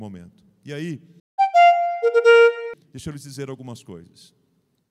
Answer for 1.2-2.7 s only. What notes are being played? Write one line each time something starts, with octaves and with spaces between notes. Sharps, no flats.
G5
F5
A#4
A#4
A#4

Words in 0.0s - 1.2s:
momento. E aí,